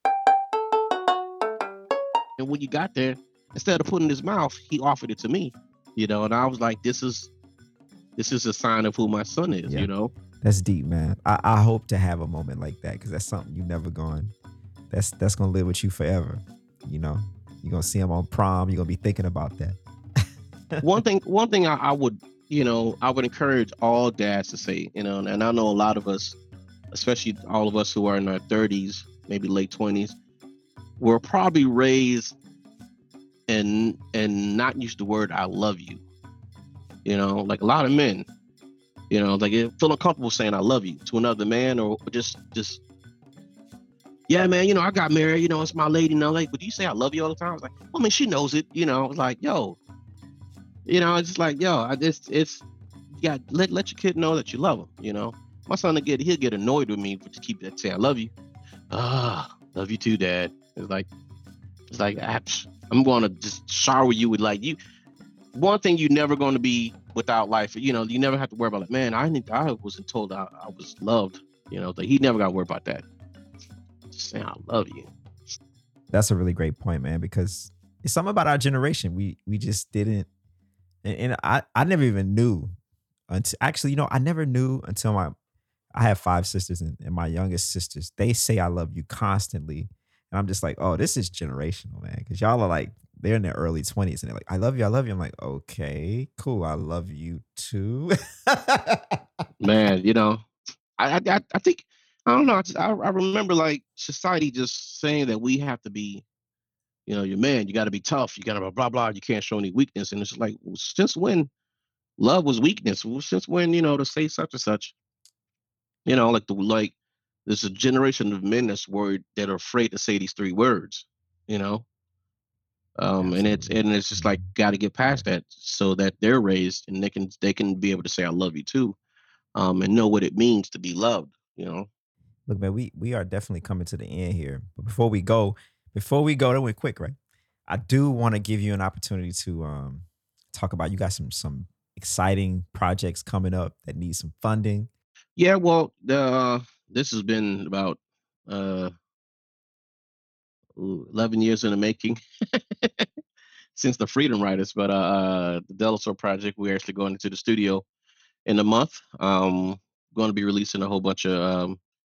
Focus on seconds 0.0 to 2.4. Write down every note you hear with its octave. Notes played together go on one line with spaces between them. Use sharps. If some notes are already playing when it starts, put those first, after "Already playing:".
G5
G5
A4
A4
F#4
F#4
A3
G3
C#5
A#5